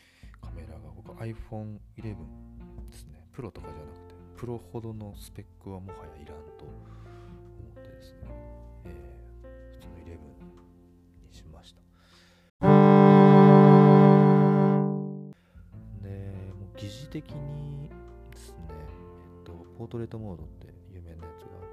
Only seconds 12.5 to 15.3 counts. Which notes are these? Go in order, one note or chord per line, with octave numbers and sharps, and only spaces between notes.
D3 G3